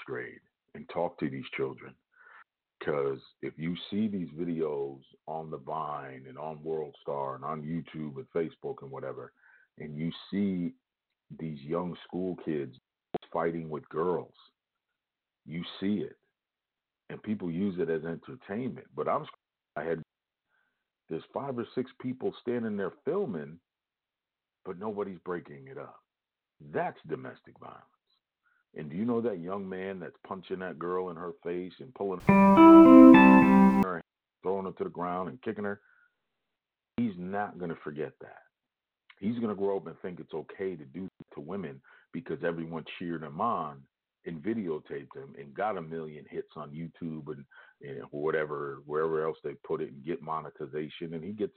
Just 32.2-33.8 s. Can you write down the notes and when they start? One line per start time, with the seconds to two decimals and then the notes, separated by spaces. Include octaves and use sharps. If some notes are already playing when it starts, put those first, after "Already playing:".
32.29 G3
32.57 E4
32.85 C4
33.14 G3 A5
33.42 G3